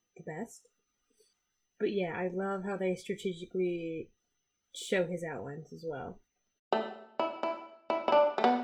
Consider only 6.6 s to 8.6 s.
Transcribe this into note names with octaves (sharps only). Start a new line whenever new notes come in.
A3
E4
E4
E4
E4
D4
A3
B3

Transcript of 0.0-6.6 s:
the best. But yeah, I love how they strategically show his outlines as well.